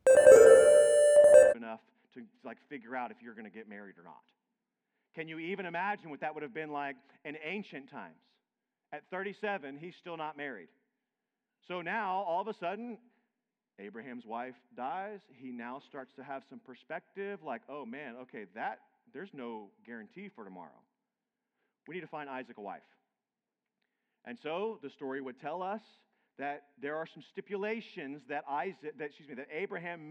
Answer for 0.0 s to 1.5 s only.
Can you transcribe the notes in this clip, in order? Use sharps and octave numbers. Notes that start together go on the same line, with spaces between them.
C5
D5
C5
A4
A#4
D5
D5
C5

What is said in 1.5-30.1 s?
enough to, like figure out if you're going to get married or not. Can you even imagine what that would have been like in ancient times? At 37, he's still not married. So now, all of a sudden, Abraham's wife dies. He now starts to have some perspective like, oh man, okay, that, there's no guarantee for tomorrow. We need to find Isaac a wife. And so the story would tell us that there are some stipulations that Isaac, that, excuse me, that Abraham